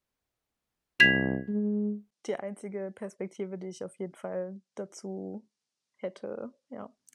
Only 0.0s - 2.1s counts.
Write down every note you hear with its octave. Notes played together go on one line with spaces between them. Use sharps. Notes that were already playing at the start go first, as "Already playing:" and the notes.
C2 G#6 B6 F7
G#3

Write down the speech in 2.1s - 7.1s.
die einzige Perspektive, die ich auf jeden Fall dazu hätte, ja.